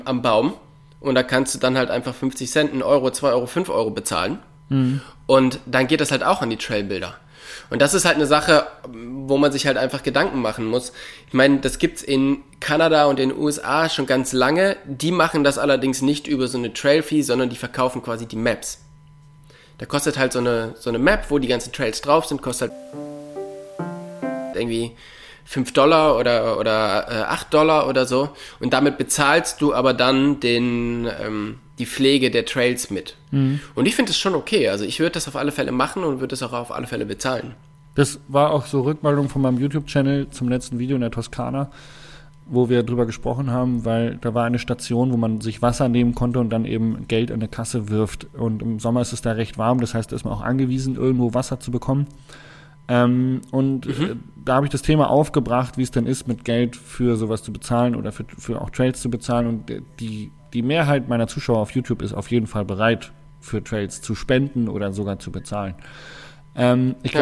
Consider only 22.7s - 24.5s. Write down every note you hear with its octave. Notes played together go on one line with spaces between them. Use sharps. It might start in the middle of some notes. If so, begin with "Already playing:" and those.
Already playing: C4 D5
D3
G4
F3
C4 E5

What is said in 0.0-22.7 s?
am Baum und da kannst du dann halt einfach 50 Cent, 1 Euro, 2 Euro, 5 Euro bezahlen mhm. und dann geht das halt auch an die Trailbilder. Und das ist halt eine Sache, wo man sich halt einfach Gedanken machen muss. Ich meine, das gibt's in Kanada und in den USA schon ganz lange. Die machen das allerdings nicht über so eine Trail-Fee, sondern die verkaufen quasi die Maps. Da kostet halt so eine, so eine Map, wo die ganzen Trails drauf sind, kostet